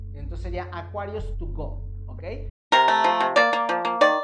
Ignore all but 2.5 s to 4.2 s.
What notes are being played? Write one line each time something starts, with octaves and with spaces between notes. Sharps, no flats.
C3 A#4
A3
F3
C3
A#3 D5
A#3
F3
A#3
D#3 D5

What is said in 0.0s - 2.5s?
Entonces sería Aquarius to Go, ¿ok?